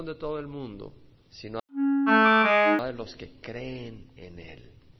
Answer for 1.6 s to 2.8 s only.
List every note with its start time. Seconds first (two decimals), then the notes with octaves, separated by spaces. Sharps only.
1.72 C#4
2.07 A3
2.24 D6
2.44 G#3
2.65 D#4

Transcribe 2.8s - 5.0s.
a los que creen en Él.